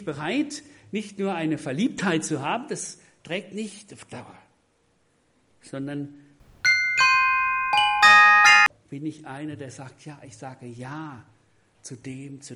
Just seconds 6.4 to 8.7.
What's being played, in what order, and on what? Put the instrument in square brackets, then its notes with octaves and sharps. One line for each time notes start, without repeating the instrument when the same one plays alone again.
[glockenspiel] F#6 C7
C6 G6 D#7
G#5 F#7
G#5 D#6 G#6 A#6 D#7
G#5 F6 A6 C7 D#7 F7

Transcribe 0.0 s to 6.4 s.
bereit, nicht nur eine Verliebtheit zu haben, das trägt nicht auf Dauer, sondern